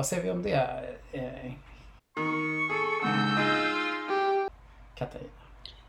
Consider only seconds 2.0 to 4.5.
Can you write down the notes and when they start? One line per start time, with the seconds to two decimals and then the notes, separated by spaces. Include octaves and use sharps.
2.17 D#3 C#6
2.70 G#4 A4
3.02 C#2 G#2 D3 E6 G6
3.37 D#4 F4 G#4
4.08 G4